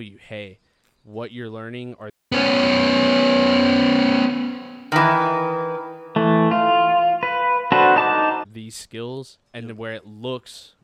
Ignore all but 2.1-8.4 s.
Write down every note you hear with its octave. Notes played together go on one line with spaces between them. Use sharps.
B3 C#4
D#3 E3
E3 A3
F4
B4
D4 F#4 A4 B4 C5
D#4 A5 D6